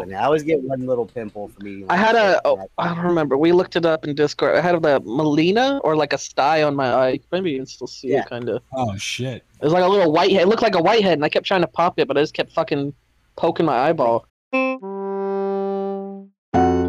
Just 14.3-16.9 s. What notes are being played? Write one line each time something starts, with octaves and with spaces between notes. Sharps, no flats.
C4
G3
F2 F#4 F#5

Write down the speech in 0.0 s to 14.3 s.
doing it. I always get one little pimple from eating. I had a, oh, I don't remember. We looked it up in Discord. I had a Melina or like a sty on my eye. Maybe you can still see Yeah. it, kind of. Oh shit! It was like a little white head. It looked like a white head, and I kept trying to pop it, but I just kept fucking poking my eyeball.